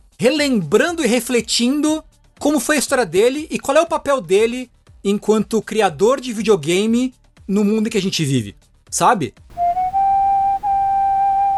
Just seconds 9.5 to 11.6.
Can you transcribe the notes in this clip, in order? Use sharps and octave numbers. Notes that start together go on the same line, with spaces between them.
F5
F#5
G5
G#5
G5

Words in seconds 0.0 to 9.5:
relembrando e refletindo como foi a história dele e qual é o papel dele enquanto criador de videogame no mundo em que a gente vive, sabe?